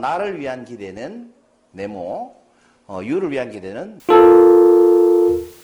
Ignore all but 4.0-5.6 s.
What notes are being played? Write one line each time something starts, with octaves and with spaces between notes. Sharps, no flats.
F4 A4 A#4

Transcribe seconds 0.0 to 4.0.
나를 위한 기대는 네모, 어, 유를 위한 기대는